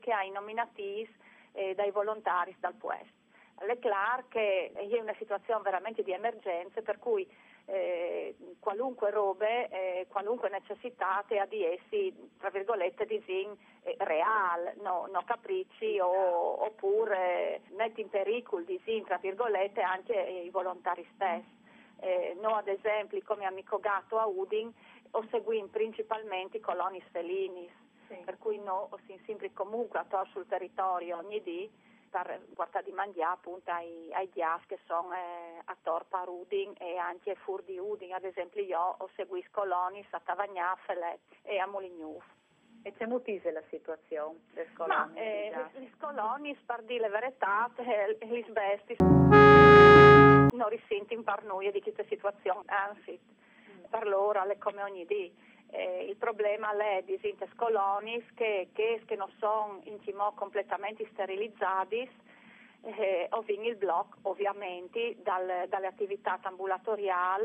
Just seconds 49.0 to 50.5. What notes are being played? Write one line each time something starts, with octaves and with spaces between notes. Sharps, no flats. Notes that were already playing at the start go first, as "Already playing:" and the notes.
Already playing: E2 F#3 C#4
C#3
C#4 G#4
E2
F#3
C#3
C#4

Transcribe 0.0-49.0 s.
che ha i nominativi eh, dai volontari dal puesto. Chiaro che è una situazione veramente di emergenza per cui eh, qualunque robe, eh, qualunque necessità ha di essi, tra virgolette, disin eh, real, no, no capricci o, oppure metti in pericolo, disin, tra virgolette, anche i volontari stessi. Eh, no, ad esempio, come amico gatto a Udin, o seguim principalmente i colonis felinis, sì. per cui no, si sempre comunque attorno sul territorio ogni dì per portare di mangiare appunto ai, ai dias che sono eh, a Torpa Udin e anche fur di Udin, ad esempio io ho seguito coloni a Tavagnafele e a Molignuf. E c'è mutise la situazione dei coloni? Ma eh, coloni, per dire la verità, eh, gli bestis